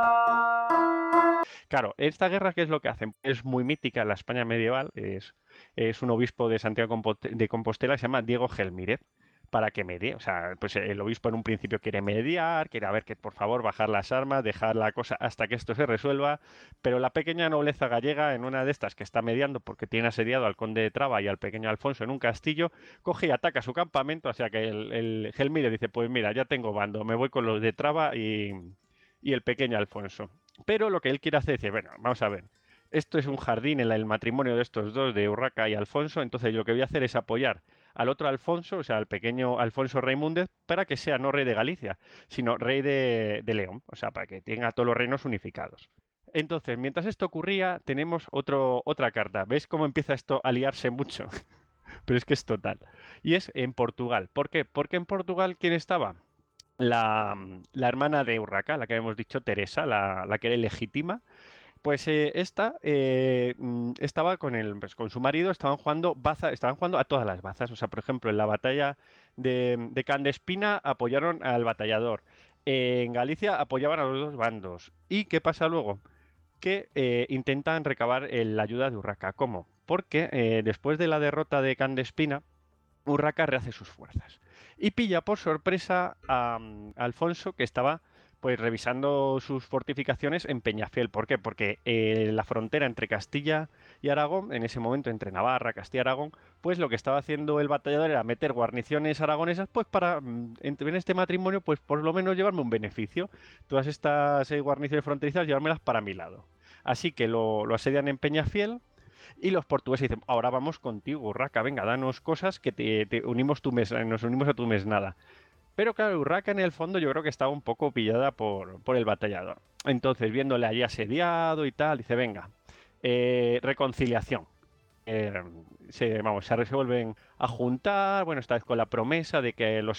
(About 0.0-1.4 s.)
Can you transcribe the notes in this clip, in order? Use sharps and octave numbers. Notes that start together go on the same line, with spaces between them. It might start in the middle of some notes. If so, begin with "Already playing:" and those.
Already playing: A#3 F5
A#3
E4
E4